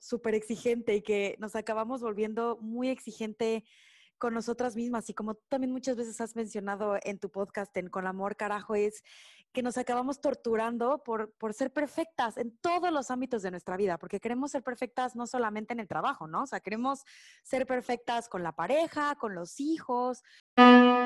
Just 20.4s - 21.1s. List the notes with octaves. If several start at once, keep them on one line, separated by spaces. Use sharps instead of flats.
B3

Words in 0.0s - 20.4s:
súper exigente y que nos acabamos volviendo muy exigente con nosotras mismas y como tú también muchas veces has mencionado en tu podcast en Con Amor Carajo, es que nos acabamos torturando por, por ser perfectas en todos los ámbitos de nuestra vida, porque queremos ser perfectas no solamente en el trabajo, ¿no? O sea, queremos ser perfectas con la pareja, con los hijos,